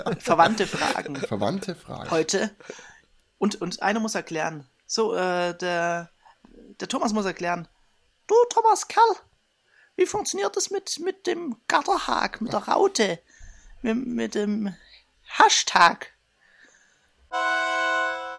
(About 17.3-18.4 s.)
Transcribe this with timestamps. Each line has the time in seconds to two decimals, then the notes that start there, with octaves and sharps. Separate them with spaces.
17.34 E4 C5 F#5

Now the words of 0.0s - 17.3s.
Fragen. Verwandte Frage. Heute. Und, und einer muss erklären. So, äh, der, der Thomas muss erklären. Du, Thomas Kerl, wie funktioniert das mit, mit dem Gatterhag, mit der Raute, mit, mit dem Hashtag?